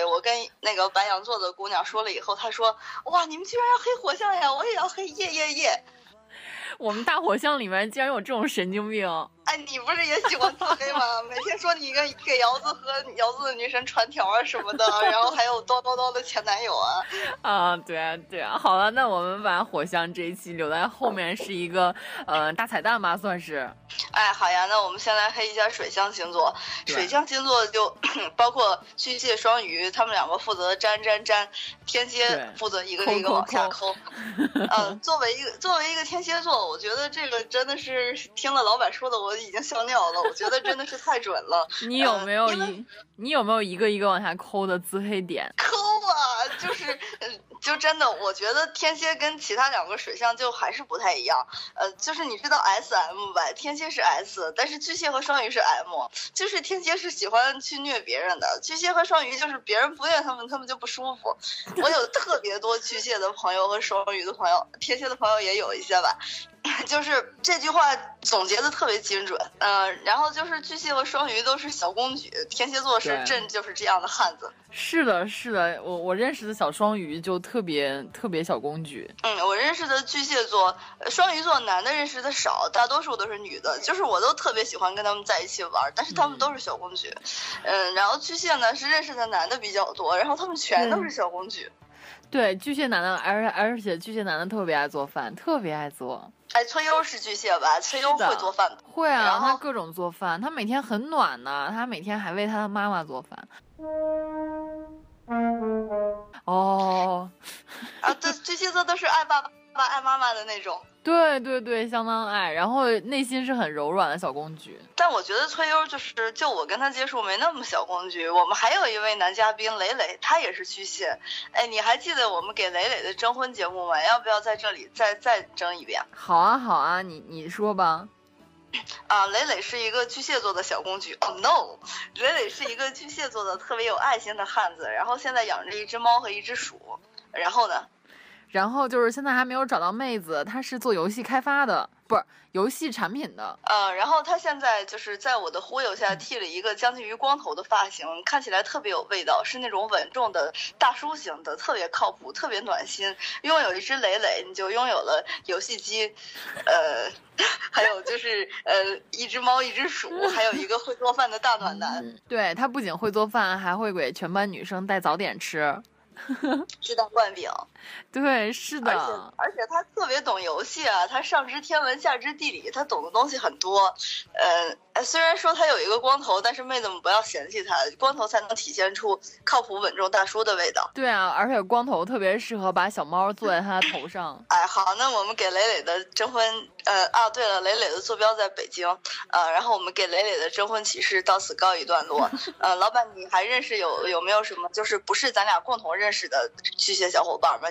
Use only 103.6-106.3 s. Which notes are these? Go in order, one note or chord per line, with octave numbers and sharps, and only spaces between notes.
D#4
A#3
A3
G#3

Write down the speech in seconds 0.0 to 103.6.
我跟那个白羊座的姑娘说了以后，她说：“哇，你们居然要黑火象呀！我也要黑，耶耶耶！”我们大火象里面竟然有这种神经病！哎，你不是也喜欢自黑吗？每天说你跟给瑶子和瑶子的女神传条啊什么的，然后还有叨叨叨的前男友啊！啊，对啊，对啊。好了，那我们把火象这一期留在后面，是一个呃大彩蛋吧，算是。哎，好呀，那我们先来黑一下水象星座。水象星座就包括巨蟹、双鱼，他们两个负责粘粘粘，天蝎负责一个一个往下抠。嗯，作为一个作为一个天蝎座，我觉得这个真的是听了老板说的，我已经笑尿了。我觉得真的是太准了。你有没有一你有没有一个一个往下抠的自黑点？抠啊，就是。就真的，我觉得天蝎跟其他两个水象就还是不太一样。呃，就是你知道 S M 吧？天蝎是 S，但是巨蟹和双鱼是 M。就是天蝎是喜欢去虐别人的，巨蟹和双鱼就是别人不虐他们，他们就不舒服。我有特别多巨蟹的朋友和双鱼的朋友，天蝎的朋友也有一些吧。就是这句话总结的特别精准，嗯，然后就是巨蟹和双鱼都是小公举，天蝎座是朕就是这样的汉子。是的，是的，我我认识的小双鱼就特别特别小公举。嗯，我认识的巨蟹座、双鱼座男的认识的少，大多数都是女的，就是我都特别喜欢跟他们在一起玩，但是他们都是小公举。嗯，然后巨蟹呢是认识的男的比较多，然后他们全都是小公举。对，巨蟹男的，而而且巨蟹男的特别爱做饭，特别爱做。哎，崔优是巨蟹吧？崔优会做饭，会啊，他各种做饭，他每天很暖呢，他每天还为他的妈妈做饭。